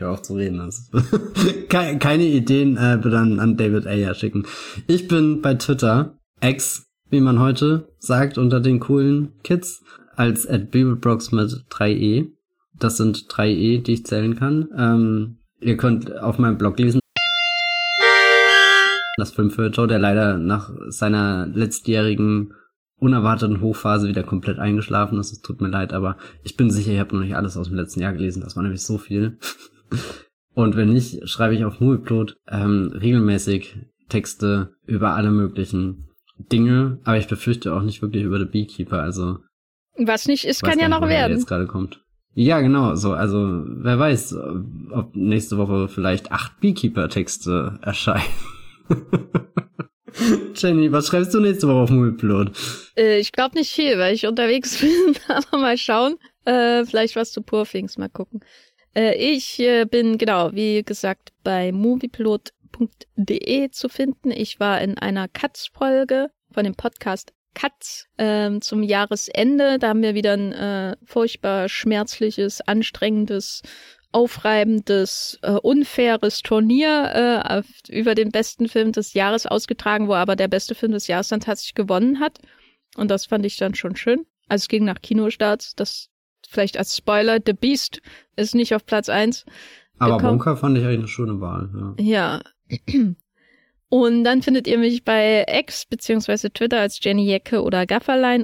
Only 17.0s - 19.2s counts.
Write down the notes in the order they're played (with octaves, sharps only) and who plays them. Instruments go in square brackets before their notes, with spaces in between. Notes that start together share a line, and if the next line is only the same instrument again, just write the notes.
[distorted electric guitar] F5
[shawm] G4 [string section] A#4 D5
[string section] G6 G#6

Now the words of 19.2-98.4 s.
das Filmfeuilleton, der leider nach seiner letztjährigen unerwarteten Hochphase wieder komplett eingeschlafen ist. Es tut mir leid, aber ich bin sicher, ihr habt noch nicht alles aus dem letzten Jahr gelesen. Das war nämlich so viel. Und wenn nicht, schreibe ich auf Movieplot ähm, regelmäßig Texte über alle möglichen Dinge, aber ich befürchte auch nicht wirklich über The Beekeeper, also. Was nicht ist, kann ja noch werden. Jetzt gerade kommt. Ja, genau, so, also, wer weiß, ob nächste Woche vielleicht acht Beekeeper-Texte erscheinen. Jenny, was schreibst du nächste Woche auf Moviepilot? Äh, ich glaube nicht viel, weil ich unterwegs bin, aber mal schauen. Äh, vielleicht was zu Poor Things, mal gucken. Äh, ich bin, genau, wie gesagt, bei moviepilot.de zu finden. Ich war in einer Katz-Folge von dem Podcast Katz ähm, zum Jahresende. Da haben wir wieder ein äh, furchtbar schmerzliches, anstrengendes aufreibendes, äh, unfaires Turnier äh, über den besten Film des Jahres ausgetragen, wo aber der beste Film des Jahres dann tatsächlich gewonnen hat. Und das fand ich dann schon schön. Also es ging nach Kinostarts. Das vielleicht als Spoiler, The Beast ist nicht auf Platz eins. Aber Bunker fand ich eigentlich eine schöne Wahl. Ja. ja. Und dann findet ihr mich bei X beziehungsweise Twitter als Jenny Jecke oder Gafferlein